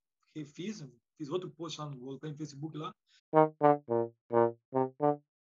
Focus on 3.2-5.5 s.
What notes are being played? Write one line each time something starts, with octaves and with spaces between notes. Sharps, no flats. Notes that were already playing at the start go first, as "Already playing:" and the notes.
D#3
D3
A#2
A#2
C3
D3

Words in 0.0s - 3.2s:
refiz, fiz outro post lá no, no Facebook lá,